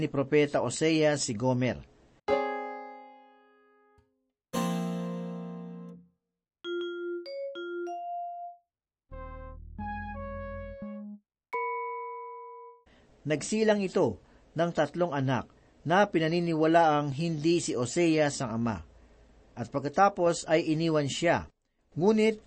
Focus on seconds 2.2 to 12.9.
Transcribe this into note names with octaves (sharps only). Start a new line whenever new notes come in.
C4 G#4 C#5 D5
F3 A#3 C4 D4 E4
F4
F4
C#5
F4
F5
D#1 C4 C5
F#1 F2 G#3 G#5
C#5
G#3
A#4 B5 C#7